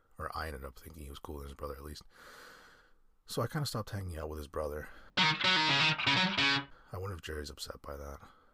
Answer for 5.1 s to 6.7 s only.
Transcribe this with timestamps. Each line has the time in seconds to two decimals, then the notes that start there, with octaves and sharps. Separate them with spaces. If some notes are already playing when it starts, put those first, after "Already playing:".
5.18 F#3
5.23 D#3
5.45 F#3
5.56 D#3
5.69 C#3
5.80 D#3
6.07 C#3
6.17 F#3
6.38 C#3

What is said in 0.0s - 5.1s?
or I ended up thinking he was cooler than his brother at least. So I kind of stopped hanging out with his brother.